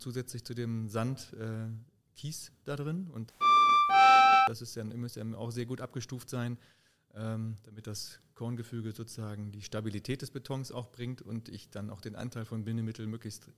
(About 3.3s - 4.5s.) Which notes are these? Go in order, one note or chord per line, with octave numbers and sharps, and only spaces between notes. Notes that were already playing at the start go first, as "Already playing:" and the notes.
D6
G5 E6